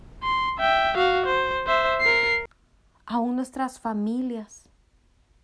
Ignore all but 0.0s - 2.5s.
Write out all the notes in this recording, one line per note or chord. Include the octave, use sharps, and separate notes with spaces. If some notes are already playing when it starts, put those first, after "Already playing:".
C6
E5 G5
F#4 F5
C5
C5 E5
A#4 C7